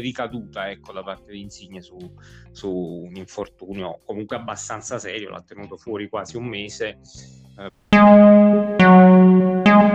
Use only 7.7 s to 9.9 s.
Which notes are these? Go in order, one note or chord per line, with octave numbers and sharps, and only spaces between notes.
G#3
F#3
G#3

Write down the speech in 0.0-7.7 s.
ricaduta ecco, da parte di Insigne su, su, un infortunio comunque abbastanza serio, l'ha tenuto fuori quasi un mese eh,